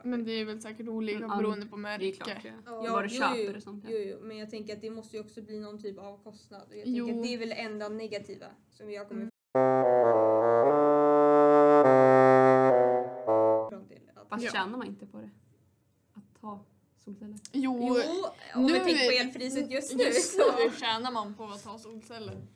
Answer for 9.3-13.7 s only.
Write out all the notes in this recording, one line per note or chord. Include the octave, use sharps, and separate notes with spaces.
C3
B2
A#2
A2
A#2
C#3
D3
C3
B2
A2